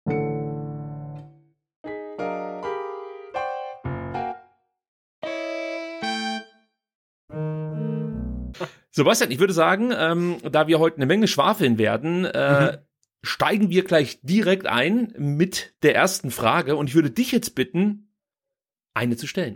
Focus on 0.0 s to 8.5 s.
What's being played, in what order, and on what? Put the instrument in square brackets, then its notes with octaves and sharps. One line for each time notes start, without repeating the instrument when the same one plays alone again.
[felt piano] A1 D3 A4 C#7
[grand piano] D#4 G#4 B6
F#3 D4 G#4 A#4 D#5 F5
G4 G#4 A#4 F5 B5
C5 D5 F#5 G5 C6 C#6
F#1 A#2
A#3 F#4 A#4 F5 G5 G#5
[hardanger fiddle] E4 [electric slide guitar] C#5 D#5
[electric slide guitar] A3 [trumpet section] G5
[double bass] D#3
D#3 A3
B1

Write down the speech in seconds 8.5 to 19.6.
Sebastian, ich würde sagen, ähm, da wir heute eine Menge schwafeln werden, äh, mhm. steigen wir gleich direkt ein mit der ersten Frage und ich würde dich jetzt bitten, eine zu stellen.